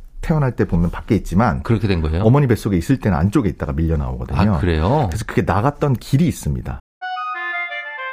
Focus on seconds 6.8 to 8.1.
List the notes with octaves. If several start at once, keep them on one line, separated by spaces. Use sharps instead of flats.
F#5
D#6
F4
F5
D5
A5
C5